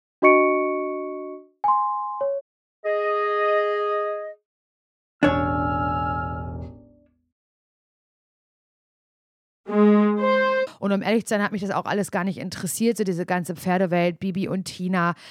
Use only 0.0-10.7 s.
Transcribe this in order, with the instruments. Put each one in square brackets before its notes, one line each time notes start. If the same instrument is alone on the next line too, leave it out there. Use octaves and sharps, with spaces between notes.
[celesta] D4 F#4 D#5 C#6 C#7 D7
G#5 C6
C#5
[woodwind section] G#4 D#5
[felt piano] E1 A1 [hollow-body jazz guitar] D4 C#5 [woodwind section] G#5 E6 F6
[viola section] G#3
C5